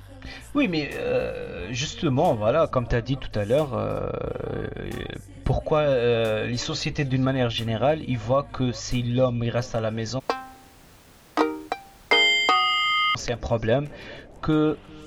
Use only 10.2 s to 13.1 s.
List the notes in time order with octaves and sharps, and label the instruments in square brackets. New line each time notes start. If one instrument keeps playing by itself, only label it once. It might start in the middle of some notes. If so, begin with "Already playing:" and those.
[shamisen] C4
D#4 G4 A#4
G5
[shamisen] G#3 A#3 D#4 [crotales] C7 G7
[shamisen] F#4 [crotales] D#6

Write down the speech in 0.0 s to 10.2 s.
Oui, mais euh, justement, voilà, comme tu as dit tout à l'heure, euh, pourquoi euh, les sociétés d'une manière générale, ils voient que si l'homme il reste à la maison,